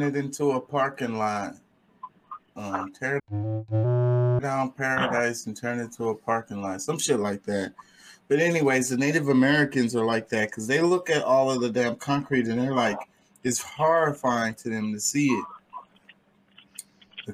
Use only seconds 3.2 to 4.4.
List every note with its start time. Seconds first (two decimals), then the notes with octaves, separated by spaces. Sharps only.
3.31 G#2
3.44 A2
3.71 A2
3.84 B2